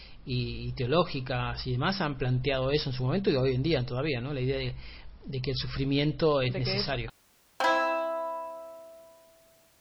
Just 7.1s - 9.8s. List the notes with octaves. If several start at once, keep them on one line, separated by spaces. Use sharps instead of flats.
C4 E4